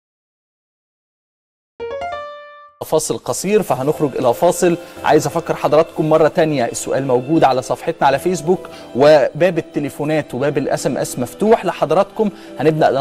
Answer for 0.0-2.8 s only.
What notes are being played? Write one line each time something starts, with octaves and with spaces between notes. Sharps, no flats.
A#4
C#5
F5
D5